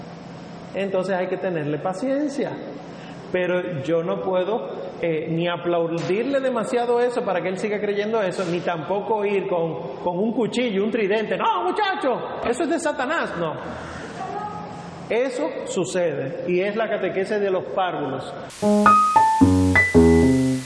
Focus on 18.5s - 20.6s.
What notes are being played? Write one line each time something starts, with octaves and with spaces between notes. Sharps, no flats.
G#3
D#6
A5
F#2
B6
E2
C3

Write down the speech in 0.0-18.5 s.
Entonces hay que tenerle paciencia. Pero yo no puedo eh, ni aplaudirle demasiado eso para que él siga creyendo eso, ni tampoco ir con, con un cuchillo, un tridente. No, muchacho, eso es de Satanás. No. Eso sucede y es la catequesis de los párvulos.